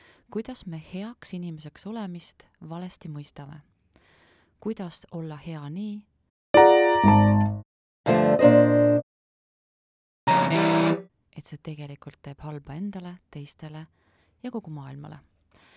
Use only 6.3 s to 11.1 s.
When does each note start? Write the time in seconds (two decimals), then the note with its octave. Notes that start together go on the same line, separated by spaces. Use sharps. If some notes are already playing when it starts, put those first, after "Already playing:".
6.54 F4 G#4 D5 F#5 A#5
7.04 G#1 A5
8.06 G2 D3 F3 A3
8.39 A#2 D4 B4 C5 D#5
10.28 F2 C#3 A#5
10.51 E3 G3